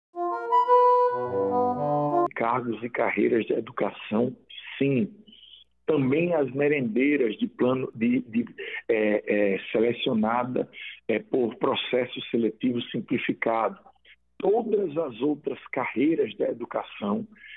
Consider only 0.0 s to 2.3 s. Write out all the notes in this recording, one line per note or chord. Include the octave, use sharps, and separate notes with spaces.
F4
A#4
B5
B4
B2
G2
B3
D3
F4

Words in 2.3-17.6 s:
cargos e carreiras de educação, sim. Também as merendeiras de plano de, de é, é, selecionada é, por processo seletivo simplificado. Todas as outras carreiras da educação,